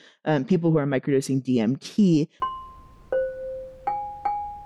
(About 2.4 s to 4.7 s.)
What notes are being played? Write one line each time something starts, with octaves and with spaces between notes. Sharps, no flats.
C6
C5
G#5
G#5